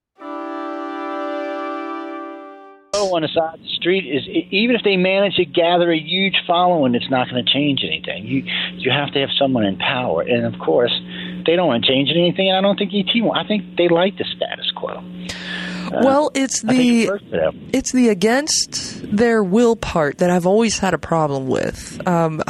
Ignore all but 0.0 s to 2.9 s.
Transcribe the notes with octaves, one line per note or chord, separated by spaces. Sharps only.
D4 E4 G4 D5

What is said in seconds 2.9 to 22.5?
Schmo on the side of the street is even if they manage to gather a huge following, it's not going to change anything. You you have to have someone in power, and of course, they don't want to change anything. And I don't think ET. I think they like the status quo. Well, it's the it's the against their will part that I've always had a problem with. Um, mm-hmm.